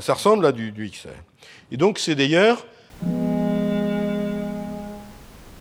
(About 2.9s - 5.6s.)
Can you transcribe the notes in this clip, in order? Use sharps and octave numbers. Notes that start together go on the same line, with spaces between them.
F3 G#3 B3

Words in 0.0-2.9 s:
ça, ressemble à du, du XR. Et donc c'est d'ailleurs